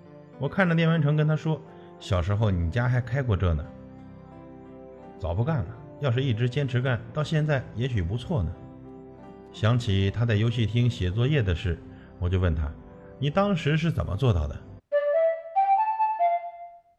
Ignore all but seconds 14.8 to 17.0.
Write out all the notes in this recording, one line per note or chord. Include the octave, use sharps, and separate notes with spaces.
D5
E5
G5
A5
A5
F5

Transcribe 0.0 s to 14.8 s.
我看着电玩城，跟他说：“小时候你家还开过这呢？”早不干了，要是一直坚持干到现在，也许不错呢。想起他在游戏厅写作业的事，我就问他。你当时是怎么做到的？